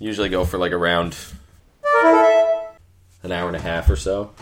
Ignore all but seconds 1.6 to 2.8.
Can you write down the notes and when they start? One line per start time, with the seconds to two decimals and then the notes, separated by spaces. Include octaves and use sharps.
1.85 D5
1.94 A#4
2.03 E4
2.12 A4
2.22 E5